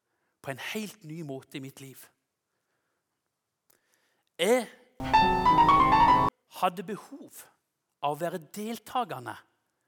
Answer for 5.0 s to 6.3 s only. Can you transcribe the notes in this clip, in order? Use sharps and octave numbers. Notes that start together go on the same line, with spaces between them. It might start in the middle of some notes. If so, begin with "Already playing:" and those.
Already playing: C3
A5
F#3
D#3 B5
A#5
C#6
C3 C6
A5
A#5
C3 B5